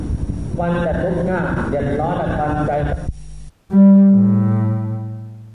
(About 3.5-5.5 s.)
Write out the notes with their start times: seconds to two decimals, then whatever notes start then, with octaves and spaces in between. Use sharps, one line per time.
3.71 G3
4.11 A2